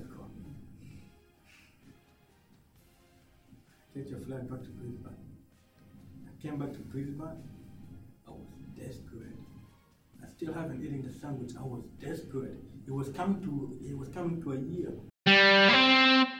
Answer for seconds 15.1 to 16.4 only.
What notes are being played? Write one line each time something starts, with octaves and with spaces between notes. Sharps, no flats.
G3
A#3
C4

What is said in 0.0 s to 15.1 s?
call. Get your flight back to Brisbane. I came back to Brisbane. I was desperate. I still haven't eaten the sandwich. I was desperate. It was coming to it was coming to a year.